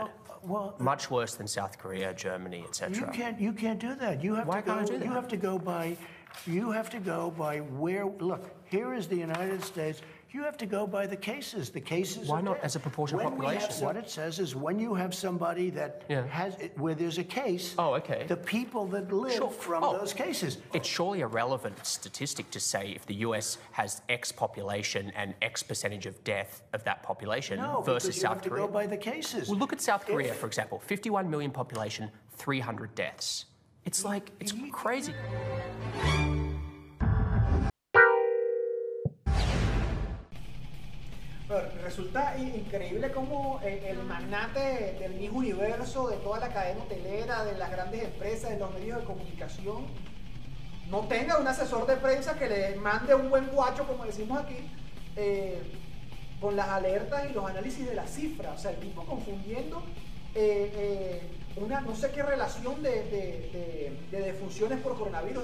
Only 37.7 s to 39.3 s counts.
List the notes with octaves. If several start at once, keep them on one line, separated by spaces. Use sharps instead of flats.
G4 A#4 B4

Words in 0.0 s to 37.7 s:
Well, well, Much worse than South Korea, Germany, etc. you can't you can't do that. You have Why to go, can't I do that? You have to go by you have to go by where look, here is the United States, You have to go by the cases. The cases. Why not there. as a proportion of When have- population? what it says is when you have somebody that Yeah. has where there's a case. Oh, okay. The people that live Sure. from Oh. those cases. It's surely a relevant statistic to say if the US has X population and X percentage of death of that population No, versus because you South have to Korea. go by the cases. Well, look at South Korea, If- for example 51 million population, 300 deaths. It's like, it's crazy.